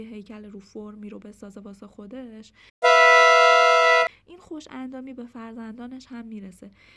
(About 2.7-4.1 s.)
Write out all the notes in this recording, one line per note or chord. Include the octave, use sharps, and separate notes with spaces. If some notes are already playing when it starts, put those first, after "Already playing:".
B4 E5 F5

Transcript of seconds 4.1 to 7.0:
این خوش اندامی به فرزندانش هم می‌رسه.